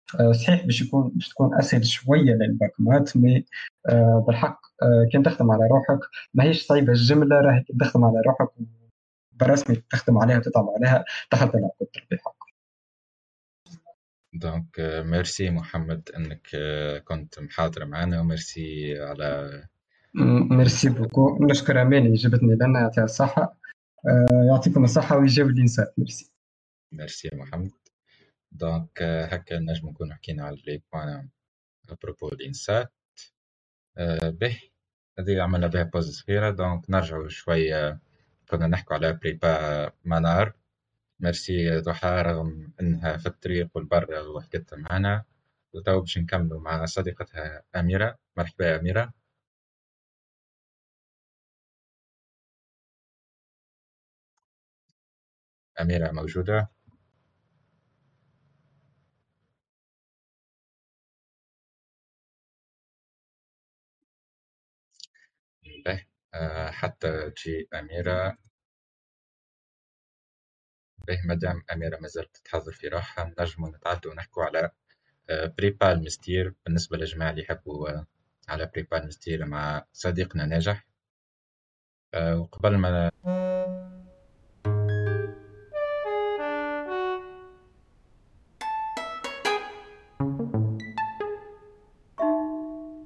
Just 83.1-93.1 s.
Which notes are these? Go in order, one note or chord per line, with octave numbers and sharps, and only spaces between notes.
F#3
G#2
G#6
G4
D5
G#4
D4
F#4
A5
E5
C#5
G#4 G5 G#5 D#6
C#3
A#3
A2
B6
A5
G#4
D#4 F#4 E5 C#6